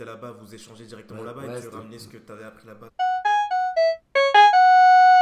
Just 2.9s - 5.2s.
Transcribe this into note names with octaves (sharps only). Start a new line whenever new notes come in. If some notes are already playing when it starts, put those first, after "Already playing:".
F#5
G#5
F#5
E5
C#5
G#5
F#5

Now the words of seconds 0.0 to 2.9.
là-bas, vous échangez directement Ouais, là-bas ouais, et tu ramenais ce que t'avais appris là-bas